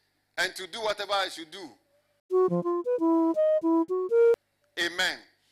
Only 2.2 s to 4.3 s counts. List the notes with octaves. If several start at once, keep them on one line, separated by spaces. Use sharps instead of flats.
F#4
F3
F4
B4
E4
D#5
E4
F#4
A#4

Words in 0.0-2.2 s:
and to do whatever I should do.